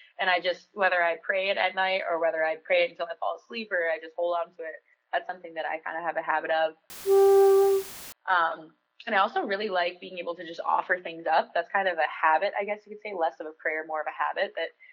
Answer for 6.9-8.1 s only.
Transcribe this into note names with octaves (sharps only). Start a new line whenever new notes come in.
G4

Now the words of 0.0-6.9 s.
And I just whether I pray it at night or whether I pray it until I fall asleep or I just hold on to it that's something that I kind of have a habit of.